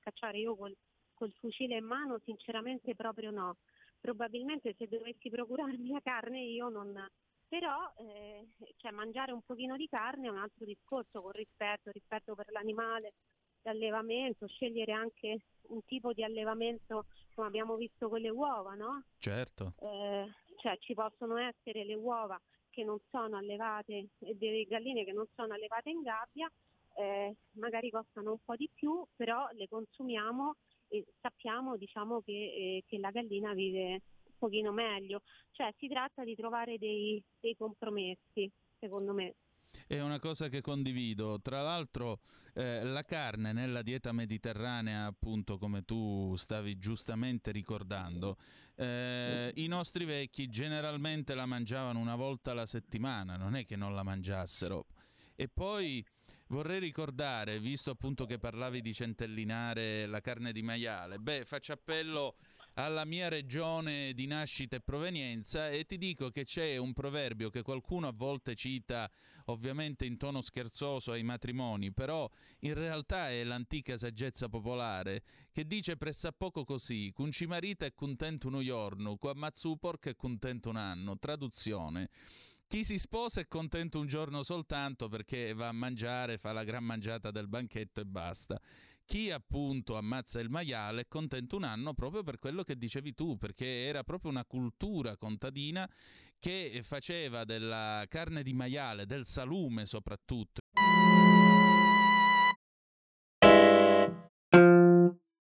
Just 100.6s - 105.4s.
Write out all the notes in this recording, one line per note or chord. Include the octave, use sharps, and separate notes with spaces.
F3 F#3 G#3 B5
G2 G#3 E4
F3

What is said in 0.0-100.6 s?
cacciare io col, col fucile in mano sinceramente proprio no. Probabilmente se dovessi procurarmi la carne io non, però eh, cioè, mangiare un pochino di carne è un altro discorso con rispetto, rispetto per l'animale, l'allevamento, scegliere anche un tipo di allevamento come abbiamo visto con le uova, no? Certo. Eh, cioè ci possono essere le uova che non sono allevate e delle galline che non sono allevate in gabbia, eh, magari costano un po' di più, però le consumiamo e sappiamo diciamo, che, eh, che la gallina vive un pochino meglio. Cioè si tratta di trovare dei, dei compromessi, secondo me. È una cosa che condivido. Tra l'altro, eh, la carne nella dieta mediterranea, appunto, come tu stavi giustamente ricordando, eh, i nostri vecchi generalmente la mangiavano una volta alla settimana, non è che non la mangiassero. E poi vorrei ricordare, visto appunto che parlavi di centellinare la carne di maiale, beh, faccio appello alla mia regione di nascita e provenienza e ti dico che c'è un proverbio che qualcuno a volte cita ovviamente in tono scherzoso ai matrimoni, però in realtà è l'antica saggezza popolare che dice pressappoco così, cun è contento uno giorno, qua porco è contento un anno, traduzione Chi si sposa è contento un giorno soltanto perché va a mangiare, fa la gran mangiata del banchetto e basta. Chi appunto ammazza il maiale è contento un anno proprio per quello che dicevi tu, perché era proprio una cultura contadina che faceva della carne di maiale, del salume soprattutto